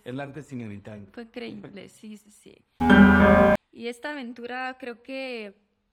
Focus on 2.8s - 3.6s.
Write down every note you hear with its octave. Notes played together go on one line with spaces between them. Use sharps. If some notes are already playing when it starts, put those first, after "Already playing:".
Already playing: E2
G3 G6
A1